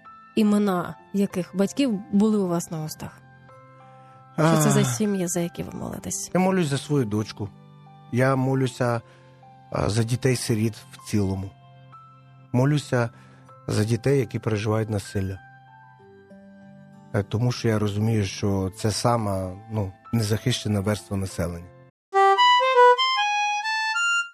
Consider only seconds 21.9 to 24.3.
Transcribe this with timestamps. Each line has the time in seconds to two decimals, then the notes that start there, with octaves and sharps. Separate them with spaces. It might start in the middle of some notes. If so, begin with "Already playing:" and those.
22.15 G4
22.38 B5
22.61 C5
22.75 B4
22.98 C6
23.17 G#5
23.63 A5
23.95 F6